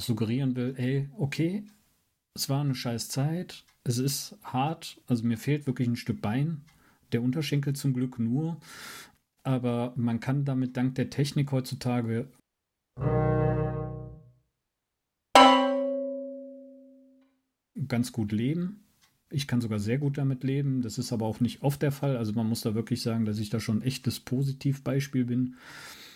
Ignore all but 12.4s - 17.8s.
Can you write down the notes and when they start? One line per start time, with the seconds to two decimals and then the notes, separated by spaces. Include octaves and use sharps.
12.97 B1 D#3
15.35 C4 C#5 B5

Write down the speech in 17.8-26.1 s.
ganz gut leben. Ich kann sogar sehr gut damit leben. Das ist aber auch nicht oft der Fall. Also man muss da wirklich sagen, dass ich da schon ein echtes Positivbeispiel bin.